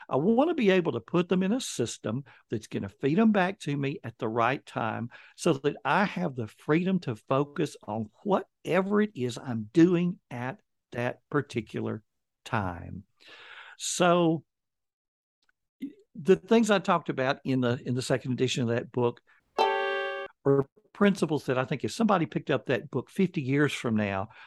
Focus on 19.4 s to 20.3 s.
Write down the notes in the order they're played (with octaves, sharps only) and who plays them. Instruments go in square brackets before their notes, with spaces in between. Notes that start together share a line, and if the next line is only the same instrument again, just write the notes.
[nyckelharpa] G4 C#5 [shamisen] A4 G5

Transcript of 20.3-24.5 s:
are principles that I think if somebody picked up that book 50 years from now,